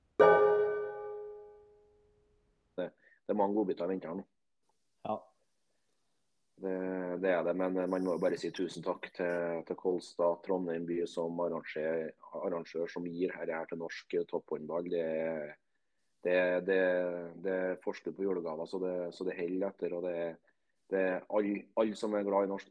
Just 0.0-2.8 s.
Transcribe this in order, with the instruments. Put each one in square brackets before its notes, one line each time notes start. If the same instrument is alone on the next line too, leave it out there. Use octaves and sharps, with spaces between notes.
[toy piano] G#4 C5 D#5 G#5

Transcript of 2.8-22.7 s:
det, det er mange godbiter i vente her nå. Ja. Det, er det, men man må bare si tusen takk til, til Kolstad, Trondheim by som arrangør, arrangør som gir dette her til norsk topphåndball. Det, det, det, det er på julegaver, så det, så det holder etter. og det det alle all som er glad i norsk